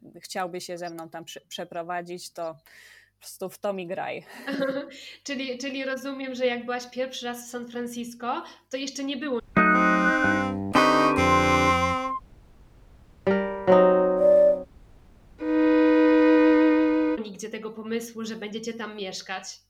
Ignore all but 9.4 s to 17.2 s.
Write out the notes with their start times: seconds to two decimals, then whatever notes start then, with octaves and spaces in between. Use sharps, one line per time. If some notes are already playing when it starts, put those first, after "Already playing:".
9.57 F#3 A3 D#4 F#6
9.74 C4
10.24 G2
10.75 D3 C4 D#4 G4 A#4 B4 C#6
11.18 F2 C4 C6
13.27 G3 A#4
13.67 F#3 C4 D#4
14.19 D5
15.45 D#4 B4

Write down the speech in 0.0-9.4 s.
chciałby się ze mną tam przeprowadzić, to po prostu w to mi graj. czyli, czyli rozumiem, że jak byłaś pierwszy raz w San Francisco, to jeszcze nie było